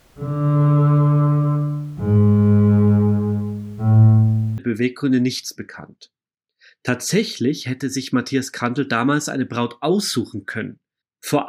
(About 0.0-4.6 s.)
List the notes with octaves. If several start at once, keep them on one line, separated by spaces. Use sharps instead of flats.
D3
G#2
A2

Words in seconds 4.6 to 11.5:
Beweggründe nichts bekannt. Tatsächlich hätte sich Matthias Kantel damals eine Braut aussuchen können vor